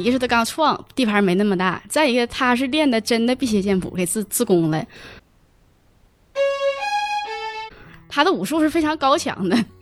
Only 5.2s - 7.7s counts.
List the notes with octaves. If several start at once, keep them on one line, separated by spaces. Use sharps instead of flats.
C#5
G#5
A4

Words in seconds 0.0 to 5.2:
一是他刚创，地盘没那么大；再一个，他是练的真的辟邪剑谱给自自宫了，